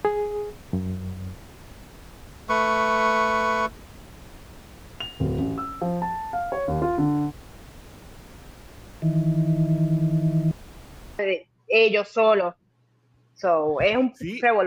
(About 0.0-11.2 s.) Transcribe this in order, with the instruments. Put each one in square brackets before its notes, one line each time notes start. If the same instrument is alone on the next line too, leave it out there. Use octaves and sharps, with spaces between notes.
[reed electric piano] G#4
F#2
[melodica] A3 B4 C#6
[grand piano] F7
D1
A1
E6
F3
A5
F5
C#5
D#2
F4
D3
[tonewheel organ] D#3 E3